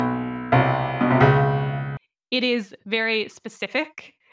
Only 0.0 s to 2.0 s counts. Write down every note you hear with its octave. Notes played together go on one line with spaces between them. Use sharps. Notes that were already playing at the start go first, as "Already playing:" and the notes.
Already playing: B1 B2
C2 C3
B2
C3
C#2 C#3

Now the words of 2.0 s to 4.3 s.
it is very specific.